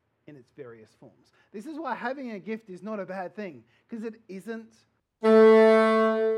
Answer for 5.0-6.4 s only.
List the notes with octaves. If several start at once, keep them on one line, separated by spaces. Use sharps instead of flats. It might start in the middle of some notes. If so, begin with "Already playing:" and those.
A3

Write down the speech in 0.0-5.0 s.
in its various forms. This is why having a gift is not a bad thing, because it isn't